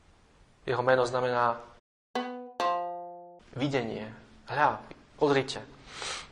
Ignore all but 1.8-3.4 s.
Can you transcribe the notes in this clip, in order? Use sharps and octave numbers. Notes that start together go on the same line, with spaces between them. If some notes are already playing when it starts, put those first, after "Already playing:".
B3
F3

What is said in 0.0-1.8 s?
Jeho meno znamená